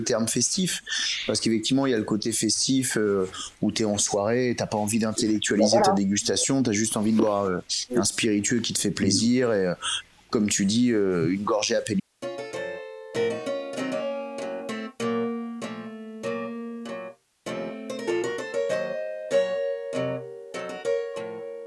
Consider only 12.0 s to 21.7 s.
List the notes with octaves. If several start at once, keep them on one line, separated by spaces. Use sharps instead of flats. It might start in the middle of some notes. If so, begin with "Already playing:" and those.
C#4 F4
F4 A4
F#2 F3 A4 C5
A2 F3 F#4 A#4
D#4 F#4
C#4 F4
F4
F#2 D#3 F#3 C4 D#4
A#3 C#4
A2 F#3
A3 C4
A#2 F#3 A#3
A#2 F3 A3
A#2 F#3 A#3
A#2 F#3
D#2 C#3 F3 A3 C4
C5
A#4
A#2 F3 F4 A4
F#4 A#4
A4 C5
A#4 C#5
D#2 C#3 F#3 C5 D#5
A#2 F#3 A#4 C#5
F2 C3 F#3
F2 D#3 F#3 A4 C5
F#4 A#4
A#4 C#5
A2 F3